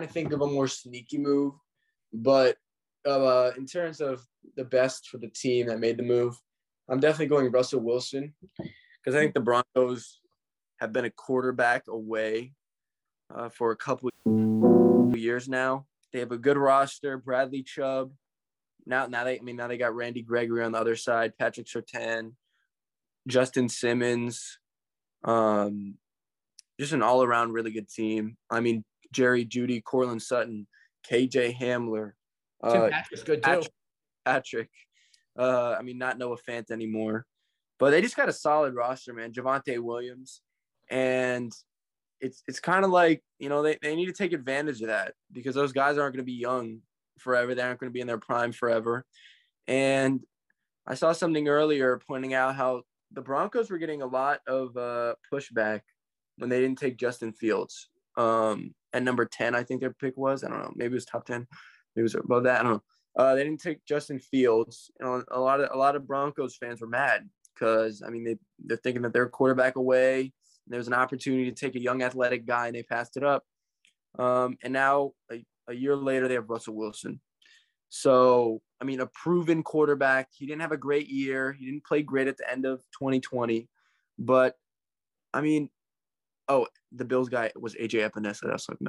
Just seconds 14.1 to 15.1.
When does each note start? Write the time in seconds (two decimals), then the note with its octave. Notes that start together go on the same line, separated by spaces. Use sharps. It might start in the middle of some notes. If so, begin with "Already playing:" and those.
14.26 A2
14.61 F#3 B3 D4 F4
14.97 B2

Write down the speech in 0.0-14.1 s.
to think of a more sneaky move, but uh, in terms of the best for the team that made the move, I'm definitely going Russell Wilson because I think the Broncos have been a quarterback away uh, for a couple